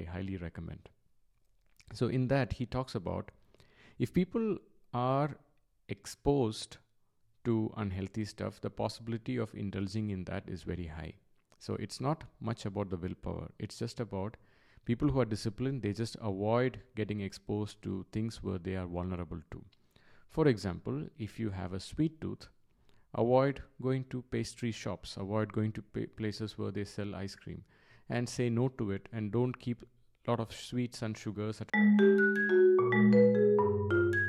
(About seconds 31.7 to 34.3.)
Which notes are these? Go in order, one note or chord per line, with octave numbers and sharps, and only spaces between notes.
G#3
G4
F#6
G#6
F#4
A#2
G#3
B4
G#4
G2
F4
G#6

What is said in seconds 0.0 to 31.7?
highly recommend. So, in that, he talks about if people are exposed to unhealthy stuff, the possibility of indulging in that is very high. So, it's not much about the willpower, it's just about people who are disciplined, they just avoid getting exposed to things where they are vulnerable to. For example, if you have a sweet tooth, avoid going to pastry shops, avoid going to places where they sell ice cream, and say no to it and don't keep a lot of sweets and sugars at